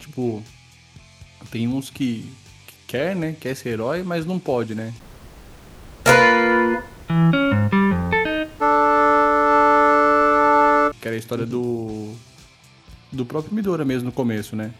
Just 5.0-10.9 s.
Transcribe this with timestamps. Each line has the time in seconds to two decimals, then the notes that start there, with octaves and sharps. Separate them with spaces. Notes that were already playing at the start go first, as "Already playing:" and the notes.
6.06 A#3 F4 B4
7.10 E3
7.33 C#4
7.52 G#2
7.73 G3
7.91 F2
8.13 A4
8.25 D#4
8.61 D4 A4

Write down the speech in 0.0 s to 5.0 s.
Tipo, tem uns que, que quer, né? Quer ser herói, mas não pode, né?